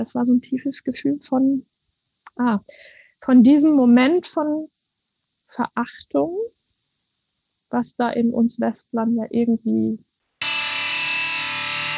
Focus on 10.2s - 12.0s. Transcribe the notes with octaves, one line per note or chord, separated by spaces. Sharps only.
D4 E4